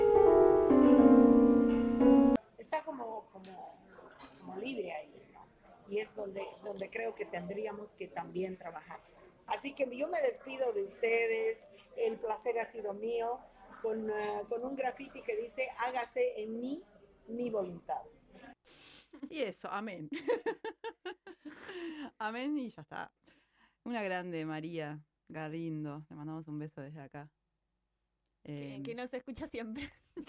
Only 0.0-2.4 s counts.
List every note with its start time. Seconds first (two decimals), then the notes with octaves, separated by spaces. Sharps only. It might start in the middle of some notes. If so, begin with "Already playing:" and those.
Already playing: G#4 A#4
0.15 G4 A4
0.26 E4 F#4
0.70 C4 D4
0.84 B3 C#4
0.98 A#3 C4
2.00 B3 C#4